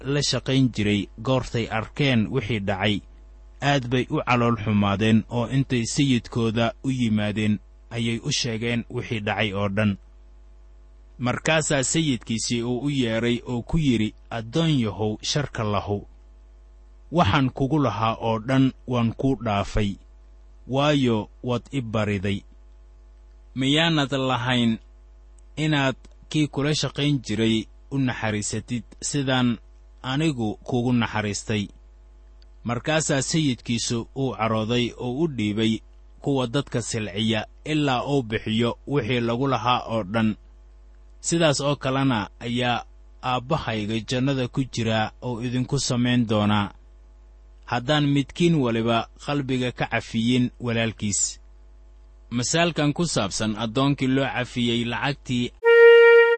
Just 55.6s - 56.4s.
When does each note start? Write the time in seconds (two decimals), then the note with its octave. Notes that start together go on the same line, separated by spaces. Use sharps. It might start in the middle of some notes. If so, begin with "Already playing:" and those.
55.64 A#4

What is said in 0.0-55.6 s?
la shaqayn jiray goortay arkeen wixii dhacay aad bay u calool xumaadeen oo intay sayidkooda u yimaadeen ayay u sheegeen wixii dhacay oo dhan. Markaasaa sayidkiisii uu u yeedhay oo ku yidhi addoon yahow sharka lahu waxaan kugu lahaa oo dhan waan kuu dhaafay. Waayo waad i bariday. Miyaanad lahayn inaad kii kula shaqayn jiray u naxariisatid sidaan anigu kugu naxariistay. Markaasaa sayidkiisu uu carooday oo u dhiibay kuwa dadka silciya ilaa uu bixiyo wixii lagu lahaa oo dhan. Sidaas oo kalena ayaa aabbahayga jannada ku jiraa oo idinku samayn doonaa haddaan midkiin waliba qalbiga ka cafiyin walaalkiis. Masaalkan ku saabsan addoonkii loo cafiyey lacagtii